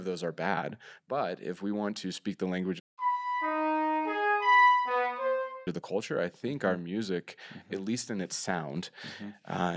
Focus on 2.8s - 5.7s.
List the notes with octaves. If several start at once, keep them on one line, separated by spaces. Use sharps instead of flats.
B5
D#4
G#4
B5
B3
C5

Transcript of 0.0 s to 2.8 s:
those are bad, but if we want to speak the language